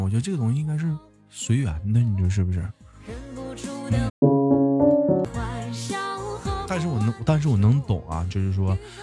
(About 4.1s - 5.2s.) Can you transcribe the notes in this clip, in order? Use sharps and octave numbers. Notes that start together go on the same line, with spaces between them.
C#3
C#4
D4
F#3